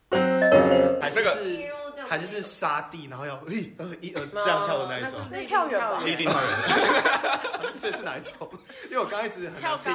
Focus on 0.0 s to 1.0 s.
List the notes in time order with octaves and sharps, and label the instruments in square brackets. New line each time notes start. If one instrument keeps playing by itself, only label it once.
[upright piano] F#3 C4 F#4 [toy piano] C5
[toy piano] D#5
[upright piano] F2 C#3 F#3 C#4 [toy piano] A#4 C#5
[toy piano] C5